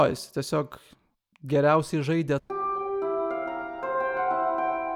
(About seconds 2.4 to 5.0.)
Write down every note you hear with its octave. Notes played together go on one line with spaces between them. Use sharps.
G4
G5
E4
F5
A#5
C5
G5
F#5
E4
G5